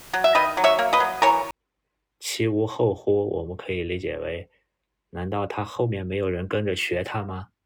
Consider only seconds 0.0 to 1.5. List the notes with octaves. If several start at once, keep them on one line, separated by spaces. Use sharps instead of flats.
F#3
E5
D#3 B4 D#5
F#3
C#5 E5
A#3
B4 D#5
F#3
E3 A#4 C#5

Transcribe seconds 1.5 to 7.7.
其无后乎？我们可以理解为，难道他后面没有人跟着学他吗？